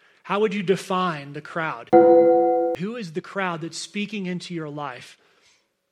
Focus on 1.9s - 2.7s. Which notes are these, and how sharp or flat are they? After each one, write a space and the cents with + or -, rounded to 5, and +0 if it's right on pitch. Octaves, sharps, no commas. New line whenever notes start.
F4 -40 B4 +30 F#5 +0